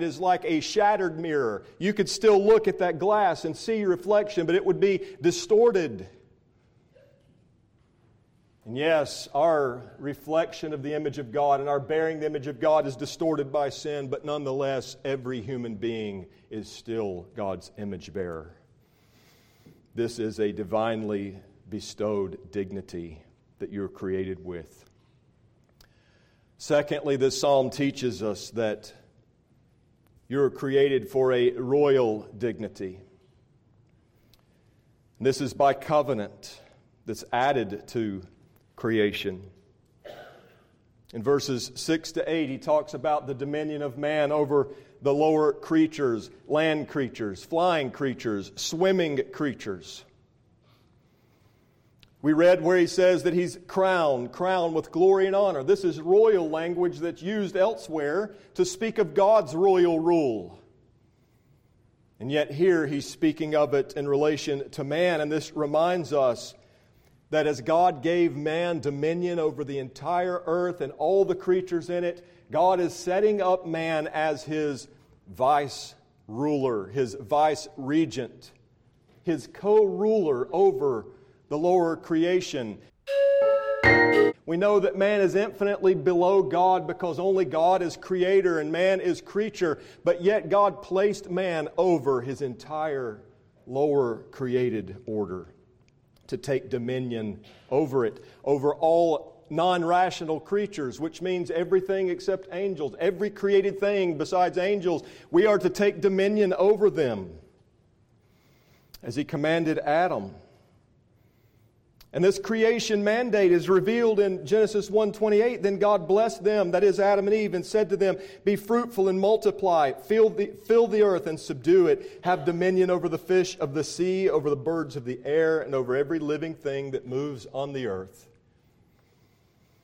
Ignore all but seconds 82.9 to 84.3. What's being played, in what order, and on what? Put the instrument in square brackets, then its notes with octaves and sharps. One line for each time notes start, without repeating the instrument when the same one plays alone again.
[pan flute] C#5
[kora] A4
[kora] A#2 D#3 [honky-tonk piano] A#6 C7
[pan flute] G#4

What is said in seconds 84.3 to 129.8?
We know that man is infinitely below God because only God is creator and man is creature, but yet God placed man over his entire lower created order to take dominion over it, over all non rational creatures, which means everything except angels. Every created thing besides angels, we are to take dominion over them as he commanded Adam. And this creation mandate is revealed in Genesis 1:28. Then God blessed them, that is Adam and Eve, and said to them, "Be fruitful and multiply, fill the, fill the earth and subdue it, have dominion over the fish of the sea, over the birds of the air, and over every living thing that moves on the earth."